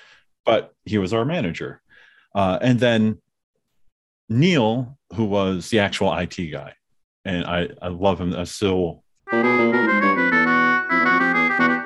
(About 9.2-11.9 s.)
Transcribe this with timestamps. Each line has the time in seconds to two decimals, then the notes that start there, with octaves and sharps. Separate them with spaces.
9.29 A#2 G4
9.43 B2 G#4
9.58 A#2
9.72 B2 A#4
9.82 A2
9.87 G#2 C5
10.01 G2 C#5
10.16 F2 B4
10.31 E2 A4
10.46 F#4
10.90 F2 E4
11.00 E2
11.05 F2 F#4
11.20 F2 G4
11.34 E2 G#4
11.49 G4
11.58 E2 F#4
11.69 G4